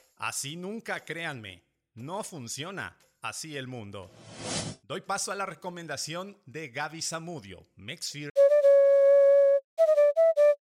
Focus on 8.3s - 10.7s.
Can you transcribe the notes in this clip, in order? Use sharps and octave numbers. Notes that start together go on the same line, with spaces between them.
C#5
D5
C#5
E5
D#5
D5
E5
D5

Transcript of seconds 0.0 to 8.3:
Así nunca, créanme, no funciona así el mundo. Doy paso a la recomendación de Gaby Zamudio, Max